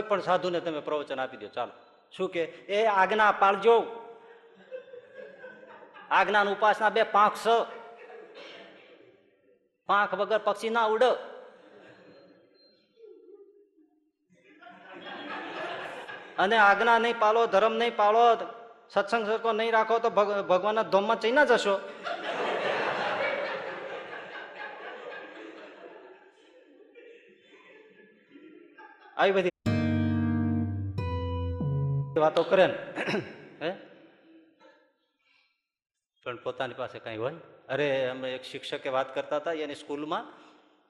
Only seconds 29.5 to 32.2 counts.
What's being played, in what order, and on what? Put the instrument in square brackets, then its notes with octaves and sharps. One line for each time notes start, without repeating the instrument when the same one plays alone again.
[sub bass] G2 [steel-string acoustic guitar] D3 A#3 D#4
[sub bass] F2 [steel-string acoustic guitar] B4
[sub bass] C#3